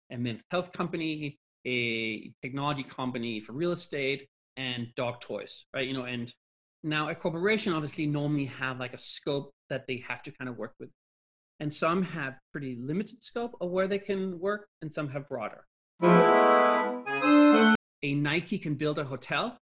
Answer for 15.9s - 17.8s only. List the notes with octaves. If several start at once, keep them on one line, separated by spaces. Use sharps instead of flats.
F3 G#3 A3 E4
B3
C#3 G#4 G#5
D4 C5 D#6 E6
A3 F#5 G6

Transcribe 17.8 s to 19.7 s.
A Nike can build a hotel,